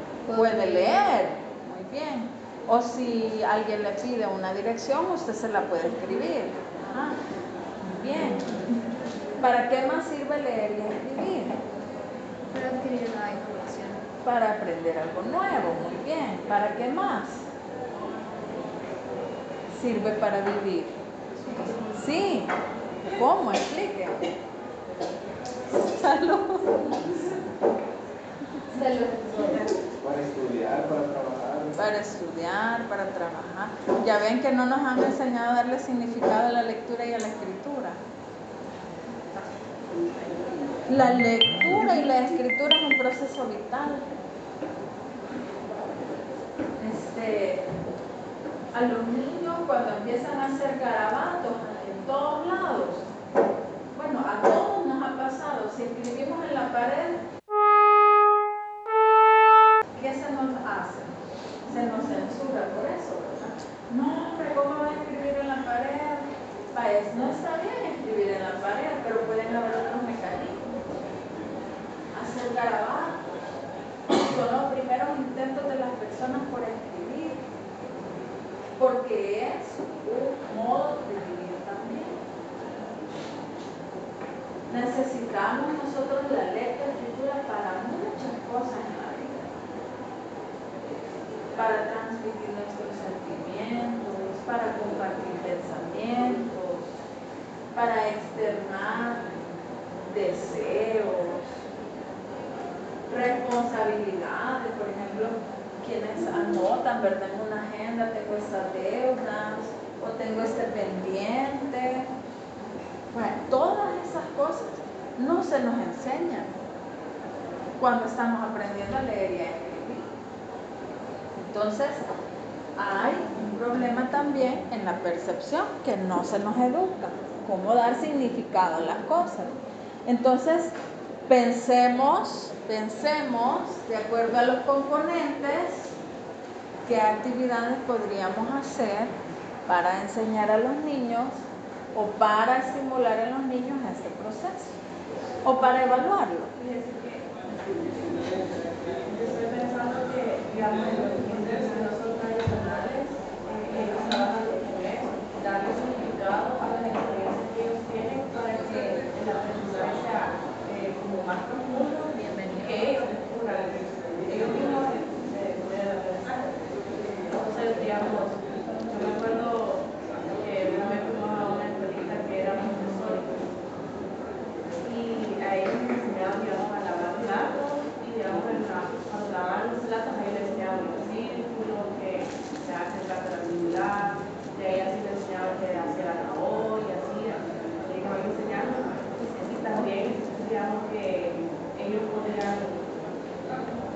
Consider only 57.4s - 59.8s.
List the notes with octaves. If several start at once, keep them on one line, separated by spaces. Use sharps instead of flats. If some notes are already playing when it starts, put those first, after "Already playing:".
G#4
A4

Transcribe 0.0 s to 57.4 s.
puede leer, muy bien. O si alguien le pide una dirección, usted se la puede escribir. Ajá, muy bien. ¿Para qué más sirve leer y escribir? Para adquirir nueva información. Para aprender algo nuevo, muy bien. ¿Para qué más? Sirve para vivir. Sí. ¿Cómo? Explique. Salud. Para estudiar, para trabajar. Para estudiar, para trabajar. Ya ven que no nos han enseñado a darle significado a la lectura y a la escritura. La lectura y la escritura es un proceso vital. Este, a los niños cuando empiezan a hacer garabatos todos lados, bueno, a todos nos ha pasado, si escribimos en la pared,